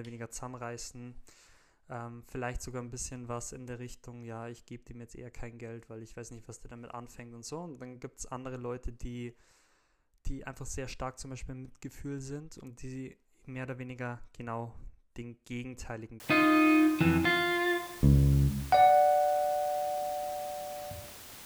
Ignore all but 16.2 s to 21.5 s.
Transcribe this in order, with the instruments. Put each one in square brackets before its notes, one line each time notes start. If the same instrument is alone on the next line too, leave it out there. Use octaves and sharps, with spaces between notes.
[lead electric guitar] D#4 F4
F2 E3
F4
[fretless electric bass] C#2
[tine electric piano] D5 F#5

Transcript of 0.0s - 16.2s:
oder weniger zusammenreißen. Ähm, vielleicht sogar ein bisschen was in der Richtung, ja, ich gebe dem jetzt eher kein Geld, weil ich weiß nicht, was der damit anfängt und so. Und dann gibt es andere Leute, die, die einfach sehr stark zum Beispiel mit Gefühl sind und die mehr oder weniger genau den gegenteiligen